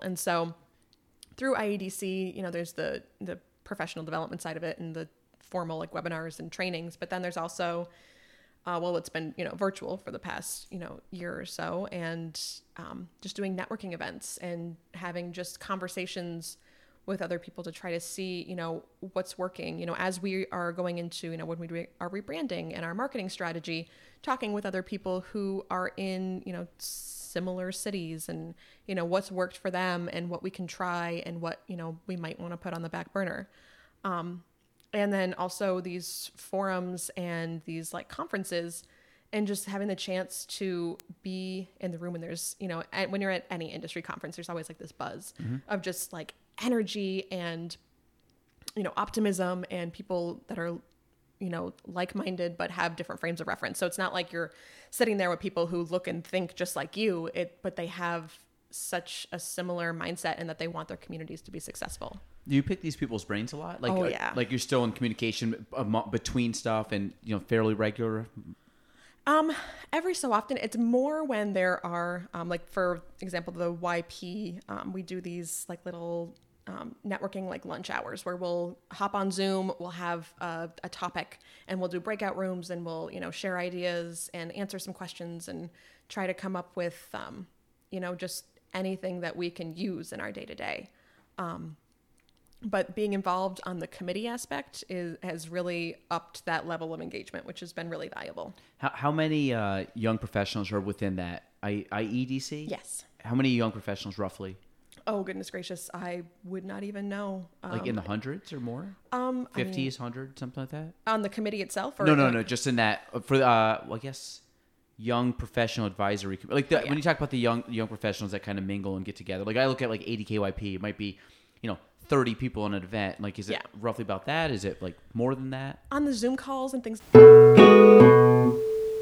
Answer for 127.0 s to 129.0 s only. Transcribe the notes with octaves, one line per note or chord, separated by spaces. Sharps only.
B2 A4
G#3 B3 F#4
B2